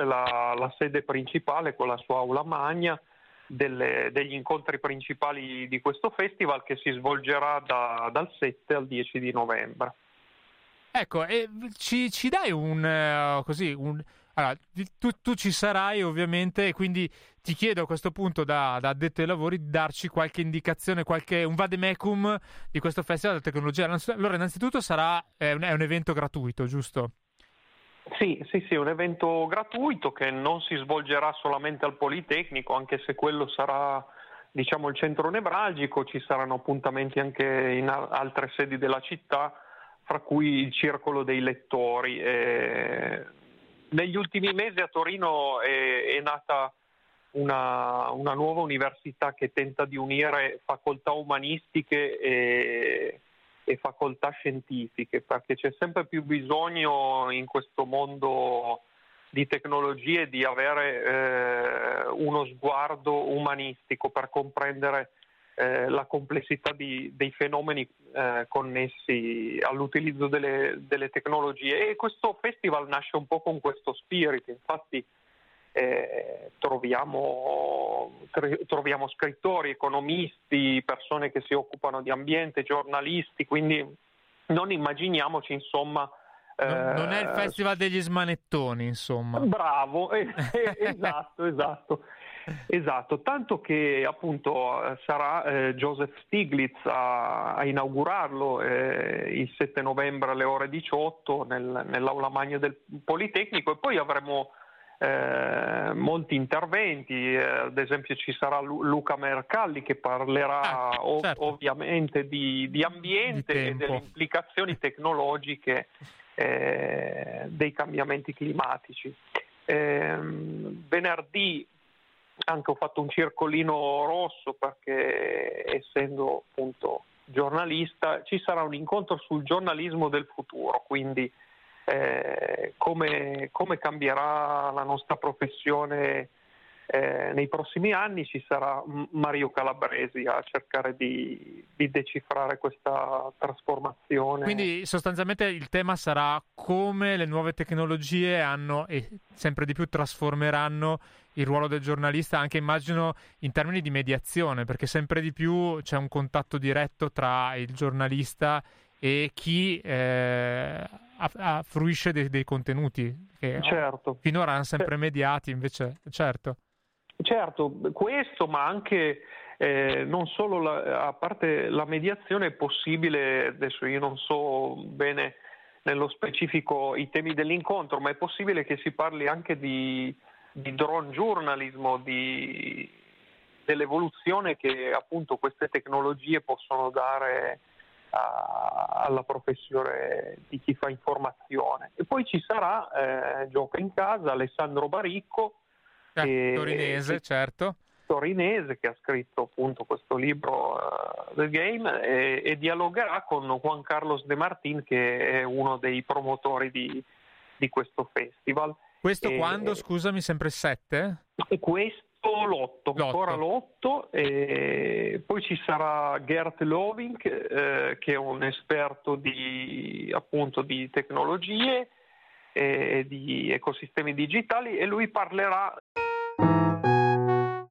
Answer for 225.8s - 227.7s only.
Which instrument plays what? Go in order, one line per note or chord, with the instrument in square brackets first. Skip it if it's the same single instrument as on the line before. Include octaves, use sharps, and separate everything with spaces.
[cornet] A#4 [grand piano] D#7
[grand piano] G#2 E3 [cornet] A#5
[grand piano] B2 [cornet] G#5
[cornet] F#4